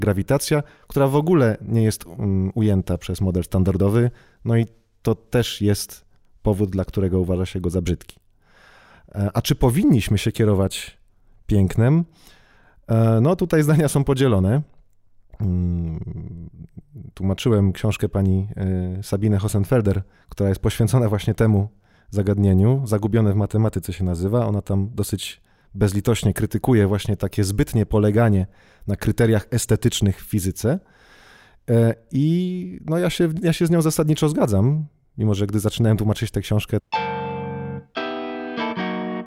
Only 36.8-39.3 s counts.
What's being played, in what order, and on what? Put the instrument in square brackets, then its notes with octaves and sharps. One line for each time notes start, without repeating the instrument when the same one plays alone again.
[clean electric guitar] C#2 F#2 A#4 C5 F#5 A5
B3 D#4 G4 E5
A#3 D#4 E4 A4
F#3 A#3 D#4 F#4